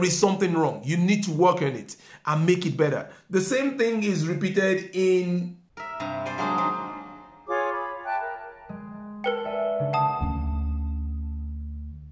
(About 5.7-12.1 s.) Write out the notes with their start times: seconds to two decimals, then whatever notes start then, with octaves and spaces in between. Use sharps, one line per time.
5.77 A#4 E5
6.00 G2 C3 A#5
6.25 C5 D5 G#5
6.38 F#3 G#3 A#3 D4 G#4 C5
6.58 D#3 F#3
7.48 F4 G#4 C#5 D6
7.72 B5
8.05 E5 G5 A5 F#6
8.19 A#4
8.69 G#3
9.24 A#4 B4 G5 A5
9.44 D5 E5 G#5
9.79 C#3 D4
9.93 F#5 G5 A5 D#6 A#6
10.21 D2 C#4